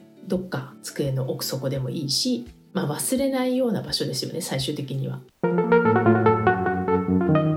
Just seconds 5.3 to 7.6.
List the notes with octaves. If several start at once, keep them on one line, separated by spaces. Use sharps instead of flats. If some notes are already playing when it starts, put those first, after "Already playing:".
F3 A#4
A4
A#3
A#4
A2 A4
F#4
A2 F4
F#4
F#2 A4
F#2 F#4
F#2 F#4
F#2 A4
F#2
F4
D#3
D#5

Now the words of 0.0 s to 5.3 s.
どっか机の奥底でもいいし、まあ、忘れないような場所ですよね最終的には。